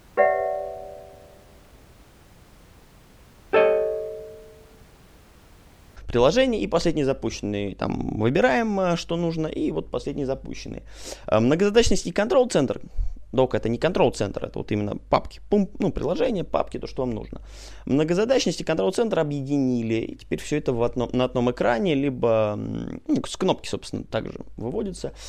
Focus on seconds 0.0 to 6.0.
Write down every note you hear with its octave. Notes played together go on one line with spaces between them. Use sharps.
G4 B4 C#5 D5 E5 F#5
G4 A4 C#5 D#5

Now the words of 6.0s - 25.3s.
Приложение и последний запущенный. Там выбираем, э, что нужно, и вот последний запущенный. Многозадачность и контрол-центр. Док это не контрол-центр, это вот именно папки. Пум, ну, приложение, папки, то, что вам нужно. Многозадачность и контрол-центр объединили, и теперь все это в одном, на одном экране, либо ну, с кнопки, собственно, также выводится.